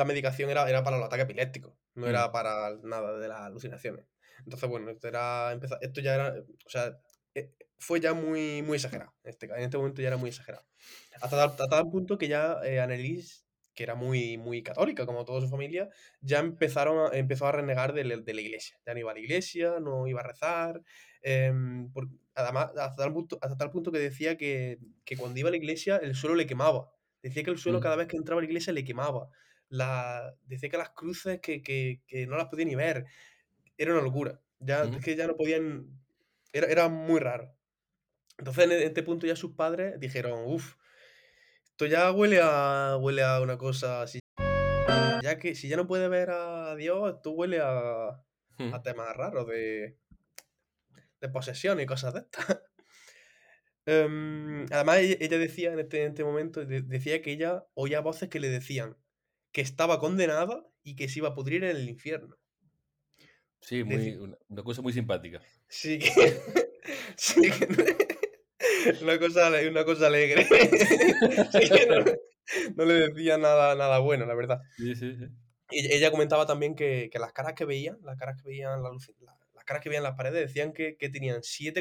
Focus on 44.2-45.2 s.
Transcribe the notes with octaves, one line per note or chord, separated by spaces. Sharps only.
F#1 C#5
C3 A#3 E5 G6